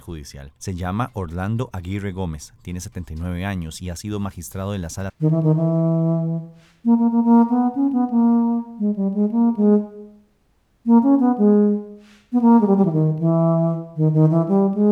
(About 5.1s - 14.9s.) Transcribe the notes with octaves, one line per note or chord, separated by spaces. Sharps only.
D#3
E3
D#3
E3
A#3
A#3
A#3
A#3
B3
C#4
B3
A#3
G#3
G3
G#3
A#3
G#3
A#3
C#4
B3
G#3
B3
A#3
G#3
G3
G3
E3
D#3
E3
D#3
D#3
E3
G3
G#3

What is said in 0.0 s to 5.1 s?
Judicial. Se llama Orlando Aguirre Gómez, tiene 79 años y ha sido magistrado de la Sala